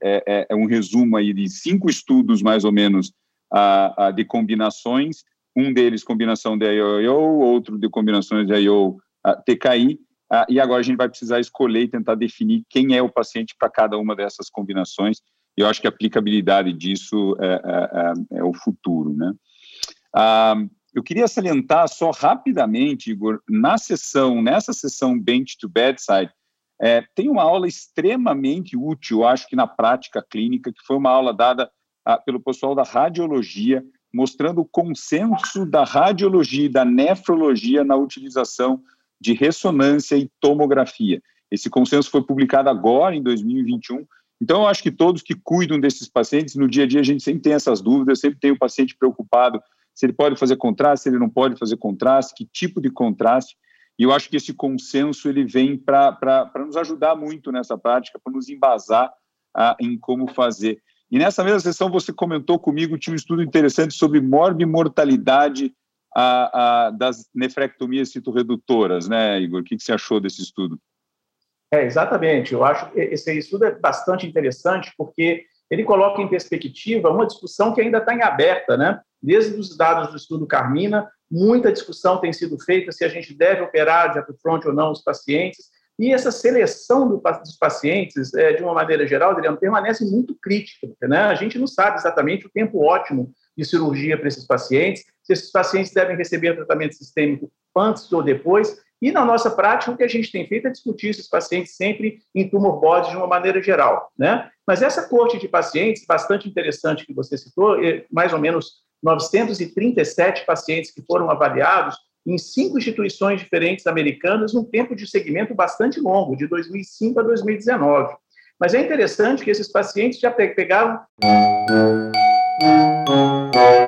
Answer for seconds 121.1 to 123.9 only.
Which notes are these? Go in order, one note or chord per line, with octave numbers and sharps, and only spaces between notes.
G#2 F#5
A2 F#6
F#5
D#3 F#5
C#3 C#6
B2 F#5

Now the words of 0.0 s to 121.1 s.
é, é, é um resumo aí de cinco estudos, mais ou menos, uh, uh, de combinações um deles combinação de IO, outro de combinações de IO TKI, uh, e agora a gente vai precisar escolher e tentar definir quem é o paciente para cada uma dessas combinações, e eu acho que a aplicabilidade disso é, é, é, é o futuro, né? Uh, eu queria salientar só rapidamente, Igor, na sessão, nessa sessão Bench to Bedside, é, tem uma aula extremamente útil, acho que na prática clínica, que foi uma aula dada ah, pelo pessoal da radiologia, mostrando o consenso da radiologia e da nefrologia na utilização de ressonância e tomografia. Esse consenso foi publicado agora, em 2021. Então, eu acho que todos que cuidam desses pacientes, no dia a dia a gente sempre tem essas dúvidas, sempre tem o paciente preocupado se ele pode fazer contraste, se ele não pode fazer contraste, que tipo de contraste. E eu acho que esse consenso ele vem para nos ajudar muito nessa prática, para nos embasar ah, em como fazer. E nessa mesma sessão você comentou comigo, tinha um estudo interessante sobre morbimortalidade a, a, das nefrectomias citoredutoras, né, Igor? O que, que você achou desse estudo? É, exatamente. Eu acho que esse estudo é bastante interessante porque ele coloca em perspectiva uma discussão que ainda está em aberta, né? Desde os dados do estudo Carmina, muita discussão tem sido feita se a gente deve operar de upfront ou não os pacientes, e essa seleção do, dos pacientes, é, de uma maneira geral, Adriano, permanece muito crítica. Né? A gente não sabe exatamente o tempo ótimo de cirurgia para esses pacientes, se esses pacientes devem receber tratamento sistêmico antes ou depois. E na nossa prática, o que a gente tem feito é discutir esses pacientes sempre em tumor boards de uma maneira geral. Né? Mas essa corte de pacientes, bastante interessante que você citou, é mais ou menos 937 pacientes que foram avaliados, em cinco instituições diferentes americanas, num tempo de segmento bastante longo, de 2005 a 2019. Mas é interessante que esses pacientes já pegaram